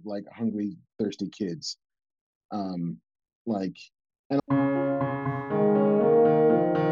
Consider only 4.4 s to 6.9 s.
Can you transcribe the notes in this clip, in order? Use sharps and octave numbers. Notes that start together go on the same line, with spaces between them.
C#3 C#4
F4
C#3
C#3
D#3 G#3
C#4
D#3 A#3
D#3
D#3 F3
D#3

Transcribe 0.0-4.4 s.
like hungry, thirsty kids. Um, like, and